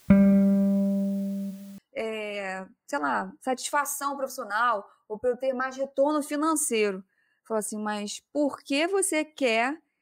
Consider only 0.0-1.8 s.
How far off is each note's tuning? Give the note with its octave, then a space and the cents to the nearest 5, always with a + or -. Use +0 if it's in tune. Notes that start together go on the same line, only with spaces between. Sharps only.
G3 +10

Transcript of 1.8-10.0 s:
é, sei lá, satisfação profissional ou para eu ter mais retorno financeiro. Fala assim, mas por que você quer